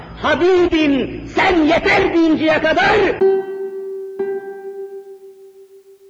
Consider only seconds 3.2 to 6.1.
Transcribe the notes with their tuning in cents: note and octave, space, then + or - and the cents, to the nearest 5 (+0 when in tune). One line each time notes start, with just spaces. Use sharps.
G4 -25
G4 +5